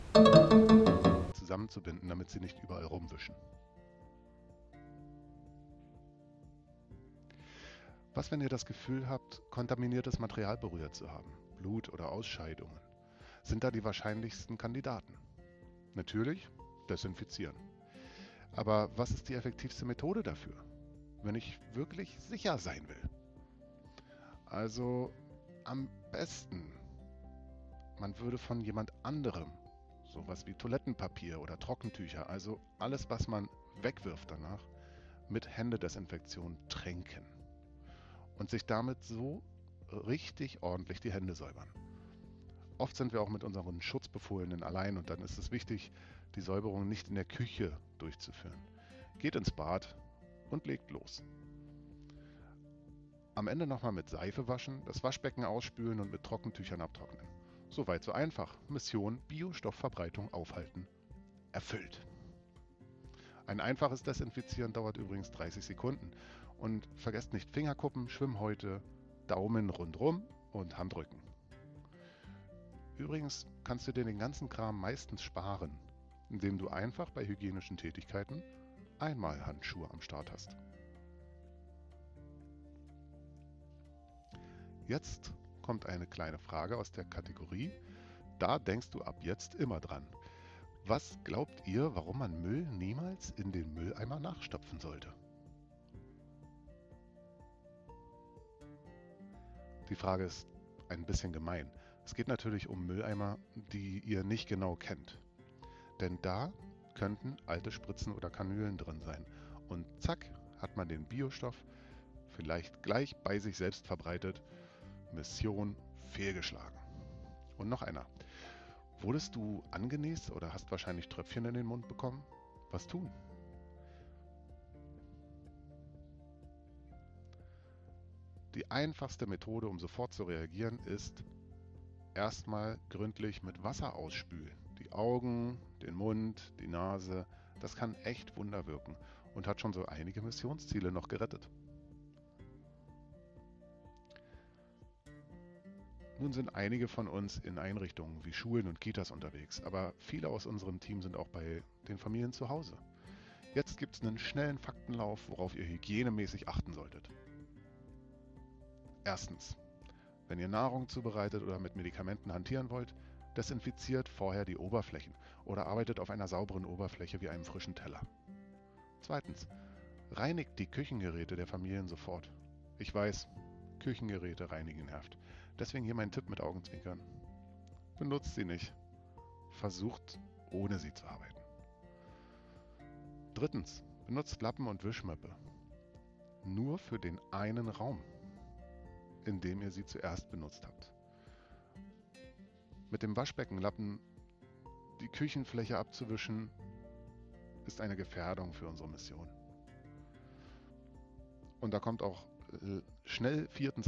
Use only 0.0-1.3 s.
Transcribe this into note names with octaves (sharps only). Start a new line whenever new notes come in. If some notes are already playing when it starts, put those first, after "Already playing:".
A3 D#5
C#5
D#3 D#5
A3
A3
F#2
F#2